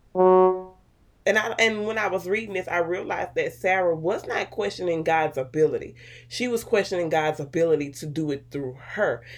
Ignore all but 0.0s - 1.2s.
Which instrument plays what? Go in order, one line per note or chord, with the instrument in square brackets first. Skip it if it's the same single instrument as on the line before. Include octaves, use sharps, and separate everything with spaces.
[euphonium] F#3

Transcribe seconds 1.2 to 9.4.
And I and when I was reading this, I realized that Sarah was not questioning God's ability. She was questioning God's ability to do it through her.